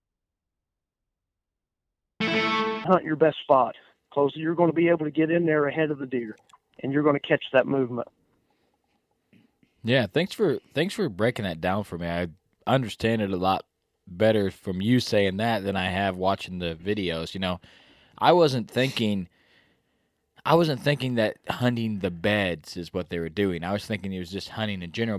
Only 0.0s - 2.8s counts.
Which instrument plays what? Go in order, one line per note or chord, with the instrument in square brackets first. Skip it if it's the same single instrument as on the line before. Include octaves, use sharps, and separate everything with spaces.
[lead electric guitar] A3
E4
A3